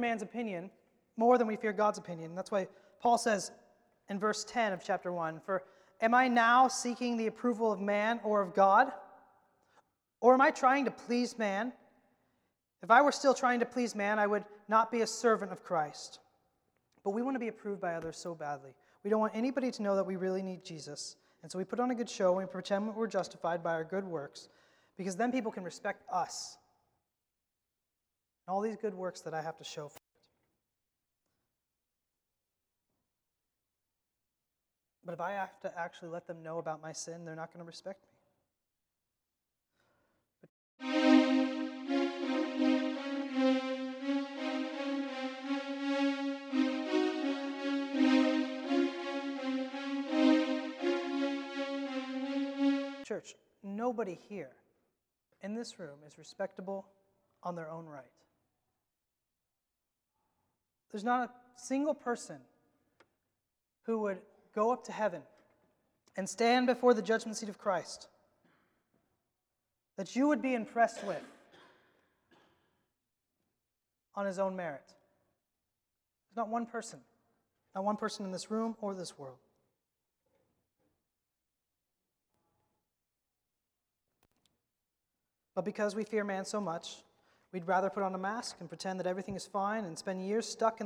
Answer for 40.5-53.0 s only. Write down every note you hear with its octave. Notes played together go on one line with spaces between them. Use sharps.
C4 D#4
C#4 F4
C4 D#4
C4 D#4
C#4
C4
C#4
C4 D#4
C#4
C4
C#4
C#4
C4 D#4
D#4 F#4
C#4
C#4
C4 D#4
C#4 F4
C#4
C4
C#4
C4 D#4
C#4 F4
C#4
C#4
C4
C#4
C#4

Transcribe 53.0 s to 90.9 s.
church, nobody here in this room is respectable on their own right. There's not a single person who would go up to heaven and stand before the judgment seat of Christ that you would be impressed with on his own merit. There's not one person, not one person in this room or this world. But because we fear man so much, we'd rather put on a mask and pretend that everything is fine and spend years stuck in